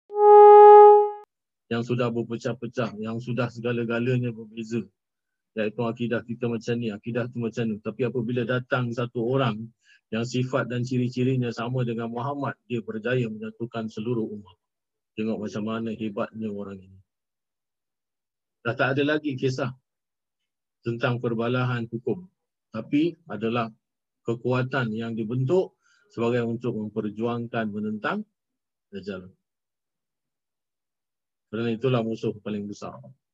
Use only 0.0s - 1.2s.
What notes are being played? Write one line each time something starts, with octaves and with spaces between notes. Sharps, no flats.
G#4